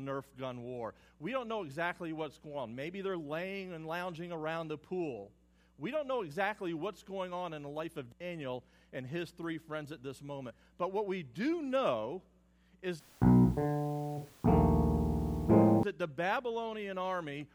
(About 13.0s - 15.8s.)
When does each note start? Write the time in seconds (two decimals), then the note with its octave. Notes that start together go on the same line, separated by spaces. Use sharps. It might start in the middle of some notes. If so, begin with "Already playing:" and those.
13.22 B1
13.57 D3
14.44 A#1 D#2 A3 A#3
15.49 A2 F3 G#3 A#3 C4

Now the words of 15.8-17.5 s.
that the Babylonian army